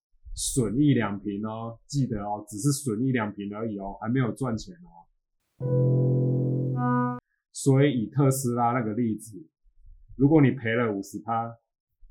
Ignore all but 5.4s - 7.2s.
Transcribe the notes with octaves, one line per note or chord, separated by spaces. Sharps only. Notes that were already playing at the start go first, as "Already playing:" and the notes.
F1 C3 B4
B3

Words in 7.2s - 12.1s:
所以以特斯拉那个例子，如果你赔了五十趴，